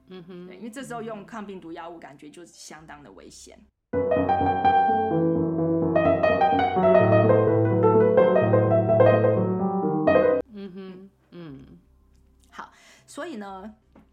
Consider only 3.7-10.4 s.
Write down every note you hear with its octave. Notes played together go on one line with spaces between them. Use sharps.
F#2 B4
D#5
F#2
G5
F#2
G5
F#2 G5
A3
E3
F#2
E3
F#2
D#5
F#2 E5
D#5
F#2
G5
F#2
F#5
F#3
E5
D#5
A2
D#5
A3
C5
A2 B4
B4
F#3
A4
A3
B4
F#3 C5
D#5
A2
C5
F#3
E5
A2 E5
C5
D#5
A3
C5
F#3
G3
D#3
F#2 D#5
C5
B4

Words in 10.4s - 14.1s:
嗯哼，嗯，好，所以呢，